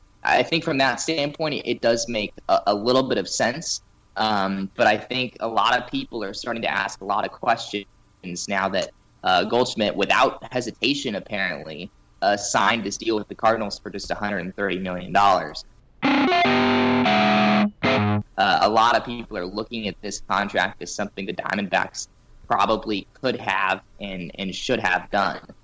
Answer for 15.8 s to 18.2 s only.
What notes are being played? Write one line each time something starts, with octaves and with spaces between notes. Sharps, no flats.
C4 D4
F#4 F5
B3 G4
G#3 E5 F#5
G#2 B3 G#4 C5 E5
G#2